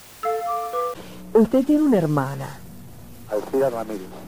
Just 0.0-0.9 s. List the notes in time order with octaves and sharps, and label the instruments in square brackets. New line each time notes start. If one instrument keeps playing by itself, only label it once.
[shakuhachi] A4 [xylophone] F5 E6
[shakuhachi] D6
[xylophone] B4 [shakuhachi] D6